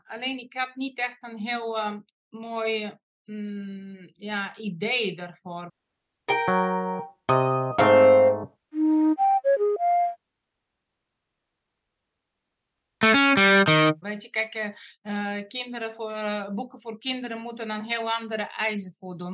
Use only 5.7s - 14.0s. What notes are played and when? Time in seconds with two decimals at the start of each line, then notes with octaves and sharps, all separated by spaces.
6.28 A#4 G5
6.48 F#3
7.29 C3 D#5
7.78 G#2 A3 C4 C5 F5
8.73 D#4
9.18 G5
9.44 C#5
9.58 G#4
9.79 F5
13.03 A3
13.14 C#4
13.37 G3
13.68 D#3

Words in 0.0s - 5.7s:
Alleen ik had niet echt een heel um, mooi mm, ja, idee daarvoor.